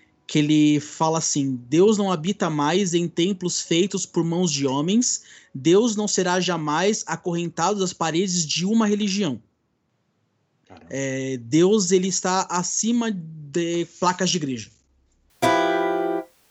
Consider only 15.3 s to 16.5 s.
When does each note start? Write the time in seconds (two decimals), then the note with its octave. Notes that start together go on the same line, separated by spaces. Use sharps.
15.42 F3 E4 G4 B4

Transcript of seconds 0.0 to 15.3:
que ele fala assim: Deus não habita mais em templos feitos por mãos de homens, Deus não será jamais acorrentado das paredes de uma religião. É, Deus ele está acima de placas de igreja.